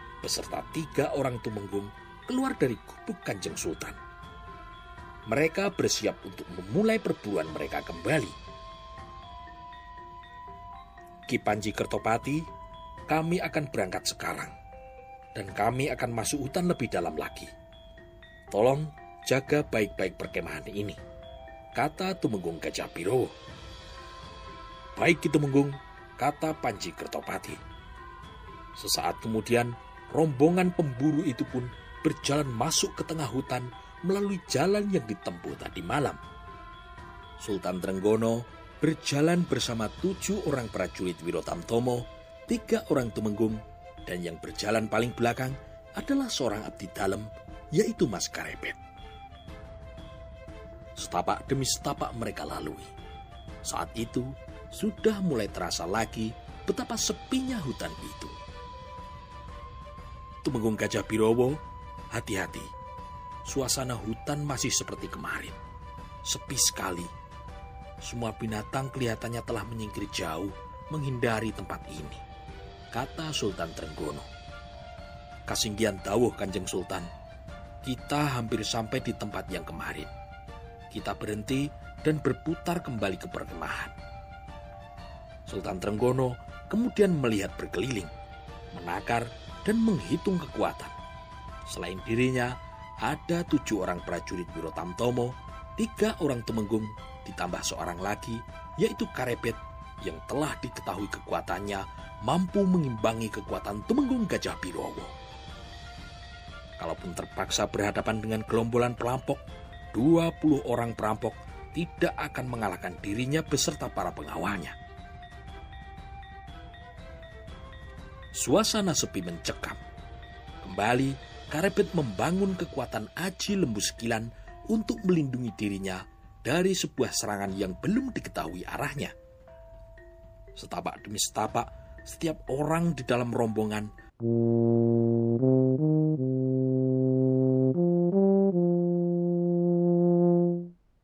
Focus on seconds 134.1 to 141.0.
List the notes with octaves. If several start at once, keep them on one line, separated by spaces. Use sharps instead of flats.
A#2
C3
D#3
C3
F3
G3
F3